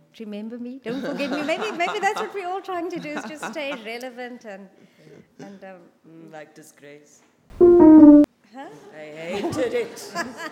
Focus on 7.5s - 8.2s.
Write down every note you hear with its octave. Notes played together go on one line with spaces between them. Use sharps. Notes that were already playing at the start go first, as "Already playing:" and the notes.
F4
D#4
D4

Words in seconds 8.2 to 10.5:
huh? I hated it,